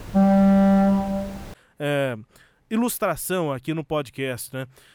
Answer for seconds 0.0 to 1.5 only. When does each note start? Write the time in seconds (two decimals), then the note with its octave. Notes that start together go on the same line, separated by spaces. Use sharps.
0.15 G3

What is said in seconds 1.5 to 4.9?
é, ilustração aqui no podcast, né?